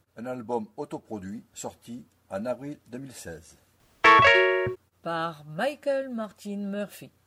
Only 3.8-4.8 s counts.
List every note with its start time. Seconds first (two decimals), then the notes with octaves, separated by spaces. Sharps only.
4.04 E4 A4 A#4 C#6
4.22 A#4 C#5 E5
4.34 F#4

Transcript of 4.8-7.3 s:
par Michael Martin Murphy.